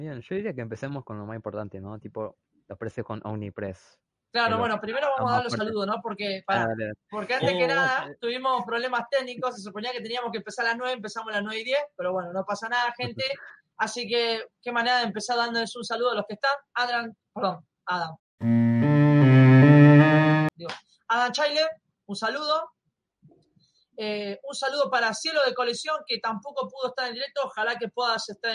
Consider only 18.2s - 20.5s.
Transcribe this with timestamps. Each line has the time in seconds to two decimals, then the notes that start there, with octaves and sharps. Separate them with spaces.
18.42 A#2
18.82 D3
19.22 C3
19.62 D3
20.01 D#3